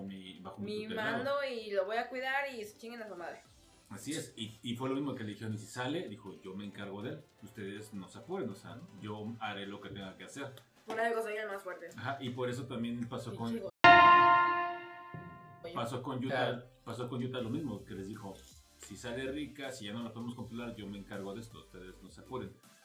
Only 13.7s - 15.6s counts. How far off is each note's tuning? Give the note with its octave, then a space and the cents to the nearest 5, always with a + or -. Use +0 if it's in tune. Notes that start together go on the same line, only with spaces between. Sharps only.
F4 +0 A#5 -25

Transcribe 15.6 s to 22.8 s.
pasó con Yuta, Claro. pasó con Yuta lo mismo, que les dijo, si sale rica, si ya no la podemos controlar, yo me encargo de esto, ustedes no se apuren.